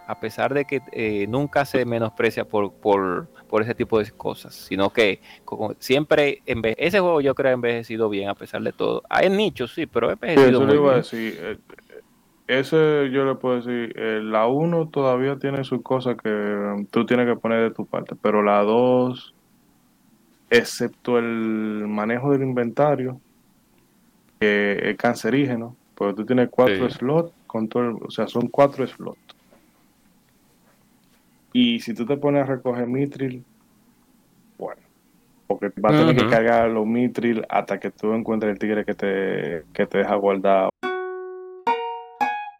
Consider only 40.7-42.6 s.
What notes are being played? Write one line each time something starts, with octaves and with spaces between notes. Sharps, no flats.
F#4
A#4 F#5 A#5
F#5 G#5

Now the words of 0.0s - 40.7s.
a pesar de que eh, nunca se menosprecia por, por, por, ese tipo de cosas, sino que como siempre ese juego yo creo ha envejecido bien a pesar de todo. Hay nichos, sí, pero ha envejecido muy bien. Decir, eh, ese yo le puedo decir, eh, la 1 todavía tiene sus cosas que tú tienes que poner de tu parte, pero la 2, excepto el manejo del inventario, que es cancerígeno, porque tú tienes cuatro slots, con todo o sea, son cuatro slots. Y si tú te pones a recoger mitril, bueno, porque vas a tener que cargar los mitril hasta que tú encuentres el tigre que te, que te deja guardar